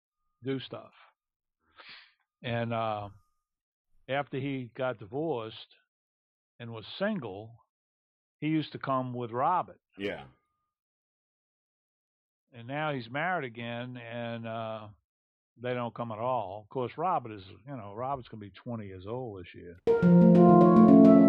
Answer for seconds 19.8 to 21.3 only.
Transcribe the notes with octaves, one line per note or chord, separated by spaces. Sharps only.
A#4
F3
A3
F4
D#3
C#5
A3
C#4
E5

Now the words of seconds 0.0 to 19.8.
do stuff. And uh, after he got divorced and was single, he used to come with Robin. Yeah. And now he's married again, and uh, they don't come at all. Of course, Robert is, you know, Robin's going to be 20 years old this year.